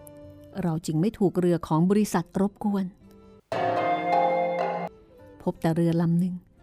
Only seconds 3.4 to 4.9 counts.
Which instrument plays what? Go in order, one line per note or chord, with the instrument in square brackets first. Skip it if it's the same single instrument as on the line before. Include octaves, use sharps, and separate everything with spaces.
[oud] D#3 F3 C#4 [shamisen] F#4 E5
[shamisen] F4 C5 D#5 [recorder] F5
[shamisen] A3 G5 G#5
E5 F5 G#5